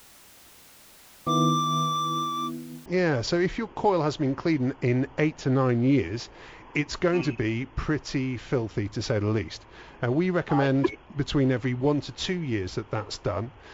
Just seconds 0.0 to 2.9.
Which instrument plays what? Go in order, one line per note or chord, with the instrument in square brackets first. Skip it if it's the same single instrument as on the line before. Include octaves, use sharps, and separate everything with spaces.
[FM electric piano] D#3 B3 E4 [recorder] D6